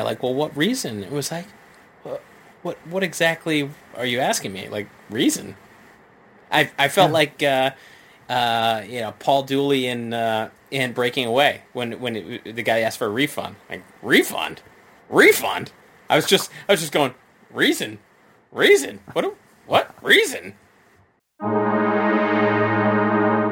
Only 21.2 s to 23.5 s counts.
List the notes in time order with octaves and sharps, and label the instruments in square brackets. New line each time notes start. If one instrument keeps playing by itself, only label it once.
[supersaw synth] A2 G#3 D#4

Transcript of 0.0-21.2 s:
Like, well, what reason? It was like, what, what, what exactly are you asking me? Like, reason? I, I felt like, uh, uh, you know, Paul Dooley in uh, in Breaking Away when when it, the guy asked for a refund. Like, refund, refund. I was just I was just going reason, reason. What? What reason?